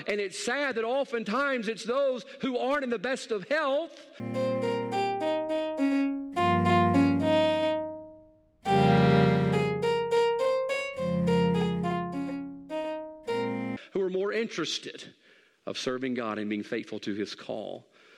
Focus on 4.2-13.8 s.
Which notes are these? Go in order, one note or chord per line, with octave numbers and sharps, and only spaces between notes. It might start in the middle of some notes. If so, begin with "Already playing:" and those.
Already playing: A#2 G3 C4
C5
A#4
G4
D#4
D#4
C#4
G2 F3 A#3 F4
F4
C#4
D#4
F2 C#3 G3 A#3 G4
G#4
A#4
A#4
C5
C#5
F2 C#3 F3 G#3 C5
A#4
G#4
F4
C#4
D#4
A#2 G#3 C4 A#4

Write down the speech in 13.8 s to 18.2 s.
who are more interested of serving God and being faithful to his call.